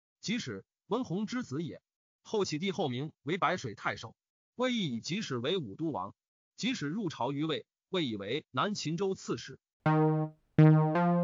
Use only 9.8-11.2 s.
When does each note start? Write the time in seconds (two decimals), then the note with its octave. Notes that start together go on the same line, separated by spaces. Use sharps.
9.86 D#3
10.58 D#3
10.95 F3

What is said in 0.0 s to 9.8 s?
吉使文弘之子也。后起帝后名为白水太守。魏义以吉使为武都王。吉使入朝于魏，魏以为南秦州刺史。